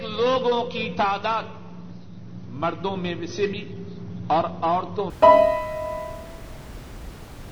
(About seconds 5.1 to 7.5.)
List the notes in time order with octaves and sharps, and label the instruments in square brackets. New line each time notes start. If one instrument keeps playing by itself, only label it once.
[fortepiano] D#5 E5 B5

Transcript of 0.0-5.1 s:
لوگوں کی تعداد مردوں میں سے بھی اور عورتوں